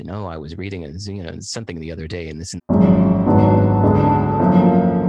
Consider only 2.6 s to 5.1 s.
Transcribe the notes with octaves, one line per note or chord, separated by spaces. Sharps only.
G#1 F#2 F3 G#3
G#1 G#2 F#3 B3 D4
D2 D3 G#3 D4
F#2 F3 A#3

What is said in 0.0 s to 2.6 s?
And oh, I was reading a, you know, something the other day, and this in